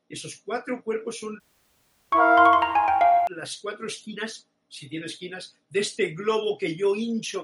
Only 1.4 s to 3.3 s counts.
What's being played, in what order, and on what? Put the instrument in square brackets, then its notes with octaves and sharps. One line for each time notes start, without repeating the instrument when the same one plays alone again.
[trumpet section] E4 A#4 F5 [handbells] C#6
[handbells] C6
C#6
C6
A#5
G#5
G5
F5